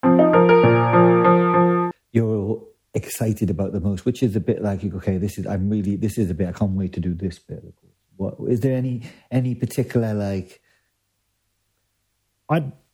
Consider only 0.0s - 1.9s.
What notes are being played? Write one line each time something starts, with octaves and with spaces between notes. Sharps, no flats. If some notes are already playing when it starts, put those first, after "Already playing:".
F3 C4
D#4
F3 A#4
A#4
A#2
F3
F3
F3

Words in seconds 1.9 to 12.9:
you're excited about the most? Which is a bit like okay, this is I'm really this is a bit I can't wait to do this bit. What is there any any particular like? I